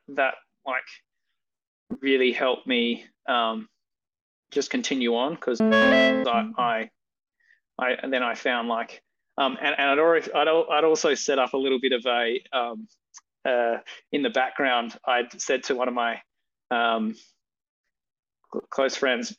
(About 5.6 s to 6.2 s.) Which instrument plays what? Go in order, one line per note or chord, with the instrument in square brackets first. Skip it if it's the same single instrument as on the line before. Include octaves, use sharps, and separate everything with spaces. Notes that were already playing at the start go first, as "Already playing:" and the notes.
Already playing: [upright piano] A3
[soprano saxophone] C#5
[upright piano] C4
[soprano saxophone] E5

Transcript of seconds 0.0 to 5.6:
that like really helped me. Um, just continue on because